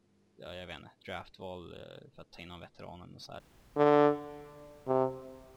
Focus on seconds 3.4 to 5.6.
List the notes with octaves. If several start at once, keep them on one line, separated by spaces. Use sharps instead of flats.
D3
C3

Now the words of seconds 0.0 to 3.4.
ja jag vet inte, draftval eh, för att ta in någon veteranen och så här